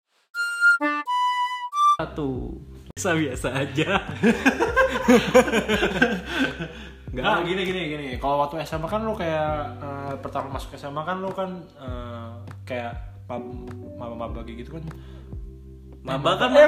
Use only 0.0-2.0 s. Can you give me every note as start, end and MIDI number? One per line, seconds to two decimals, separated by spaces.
0.35 0.72 89
0.81 1.00 62
1.06 1.62 83
1.73 1.92 86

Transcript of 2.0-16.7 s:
satu. Biasa biasa aja. Nggak, nah, gini gini gini. Kalau waktu SMA kan lu kayak eh, pertama masuk SMA kan lu kan eh, kayak mab maba maba gitu kan. Maba kan eh,